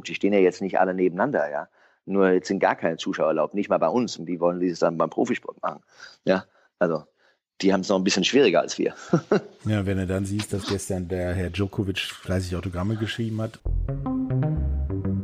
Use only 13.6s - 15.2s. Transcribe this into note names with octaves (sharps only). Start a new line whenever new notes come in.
F1
C#3
C4
C3
D#3
C#2
G2
G2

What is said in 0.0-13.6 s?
Die stehen ja jetzt nicht alle nebeneinander, ja. Nur jetzt sind gar keine Zuschauer erlaubt, nicht mal bei uns. Und wie wollen die es dann beim Profisport machen? Ja, also die haben es noch ein bisschen schwieriger als wir. ja, wenn du dann siehst, dass gestern der Herr Djokovic fleißig Autogramme geschrieben hat.